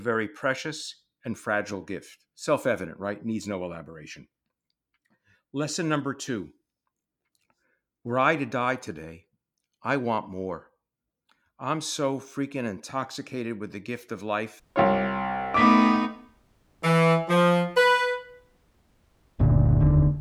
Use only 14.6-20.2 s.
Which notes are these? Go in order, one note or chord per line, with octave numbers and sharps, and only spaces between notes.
C2 F4 C#5
A3 B3 D#4 D6 B6
E3
F3
B4
F#1 D2 A#2
F1 D#2 D3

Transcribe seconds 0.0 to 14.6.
very precious and fragile gift. Self evident, right? Needs no elaboration. Lesson number two were I to die today, I want more. I'm so freaking intoxicated with the gift of life